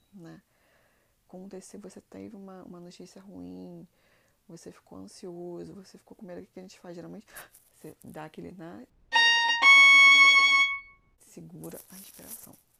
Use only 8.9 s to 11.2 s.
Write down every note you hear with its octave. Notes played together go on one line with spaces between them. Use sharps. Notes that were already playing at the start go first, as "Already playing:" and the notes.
A#5
C#6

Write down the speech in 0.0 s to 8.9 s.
né? Como se você teve uma, uma notícia ruim, você ficou ansioso, você ficou com medo, o que a gente faz geralmente? Você dá aquele, né?